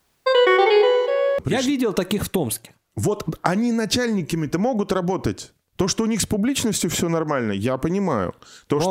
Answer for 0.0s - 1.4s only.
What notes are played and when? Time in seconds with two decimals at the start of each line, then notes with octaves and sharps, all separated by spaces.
0.27 C5
0.35 B4
0.47 F#4
0.58 G4
0.66 A4
0.70 G#4
0.83 B4
1.08 C#5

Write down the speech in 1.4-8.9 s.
Приш... Я видел таких в Томске. Вот они начальниками-то могут работать. То, что у них с публичностью все нормально, я понимаю. То, могут.